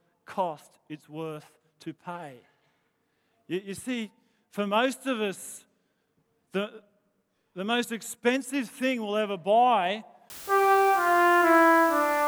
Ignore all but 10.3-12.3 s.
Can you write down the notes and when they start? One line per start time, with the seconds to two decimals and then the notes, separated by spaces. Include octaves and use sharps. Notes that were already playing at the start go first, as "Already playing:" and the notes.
10.50 G4
10.97 F4
11.43 E4
11.90 D4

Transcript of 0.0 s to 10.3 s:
cost it's worth to pay. You, you see, for most of us, the, the most expensive thing we'll ever buy